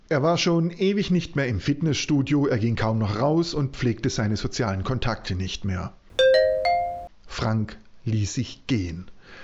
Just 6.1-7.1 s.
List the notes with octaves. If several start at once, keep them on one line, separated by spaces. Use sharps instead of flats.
C5
D#5
F5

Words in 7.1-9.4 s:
Frank ließ sich gehen.